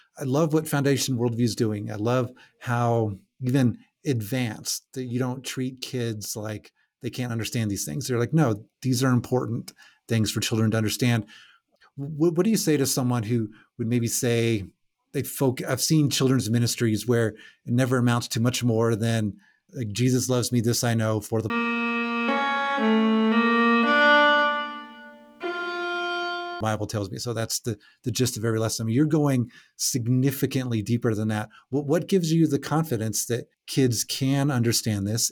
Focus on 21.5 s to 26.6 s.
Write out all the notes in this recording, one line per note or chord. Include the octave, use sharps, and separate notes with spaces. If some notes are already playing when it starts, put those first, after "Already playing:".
Already playing: A#3
C#4
A3
A#3
D4
F4